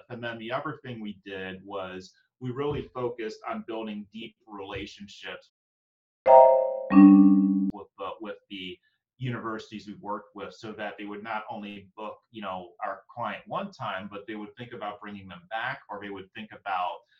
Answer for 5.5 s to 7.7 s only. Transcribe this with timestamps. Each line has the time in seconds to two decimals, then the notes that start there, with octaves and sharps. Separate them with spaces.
6.26 C5 C#5 D#5 E5 G5 A#5
6.90 G3 C#4 D4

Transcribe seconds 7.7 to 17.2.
with the, with the universities we worked with so that they would not only book you know our client one time but they would think about bringing them back or they would think about